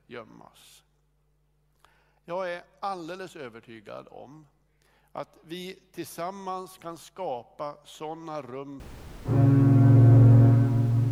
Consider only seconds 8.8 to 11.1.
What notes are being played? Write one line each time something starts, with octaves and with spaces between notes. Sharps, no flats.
A#2 C#3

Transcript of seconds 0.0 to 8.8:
gömmas. Jag är alldeles övertygad om att vi tillsammans kan skapa sådana rum